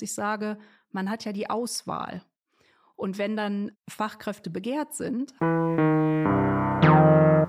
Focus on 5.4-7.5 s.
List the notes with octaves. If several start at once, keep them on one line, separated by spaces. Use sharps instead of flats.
E3 B4
D#3
C2 G2
F2 D#3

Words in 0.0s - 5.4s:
ich sage, man hat ja die Auswahl. Und wenn dann Fachkräfte begehrt sind,